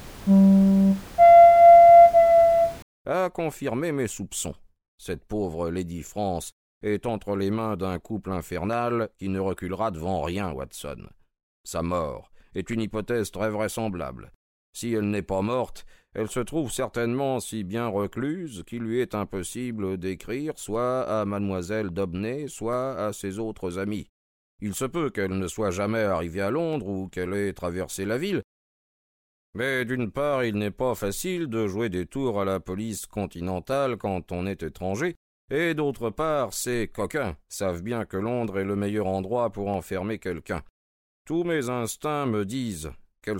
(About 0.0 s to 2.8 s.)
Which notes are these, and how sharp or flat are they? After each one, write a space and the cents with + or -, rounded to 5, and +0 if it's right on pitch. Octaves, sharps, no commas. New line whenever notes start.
G3 -15
F5 -35
E5 +35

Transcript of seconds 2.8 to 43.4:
a confirmé mes soupçons. Cette pauvre Lady France est entre les mains d'un couple infernal qui ne reculera devant rien, Watson. Sa mort est une hypothèse très vraisemblable, si elle n'est pas morte, elle se trouve certainement si bien recluse qu'il lui est impossible d'écrire soit à mademoiselle Dobney, soit à ses autres amis. Il se peut qu'elle ne soit jamais arrivée à Londres ou qu'elle ait traversé la ville. Mais d'une part, il n'est pas facile de jouer des tours à la police continentale quand on est étranger, et d'autre part, ces coquins savent bien que Londres est le meilleur endroit pour enfermer quelqu'un. Tous mes instincts me disent qu'elle